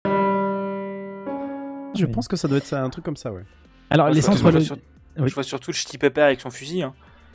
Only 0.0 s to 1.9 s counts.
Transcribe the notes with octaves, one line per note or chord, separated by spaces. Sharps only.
G3
C#4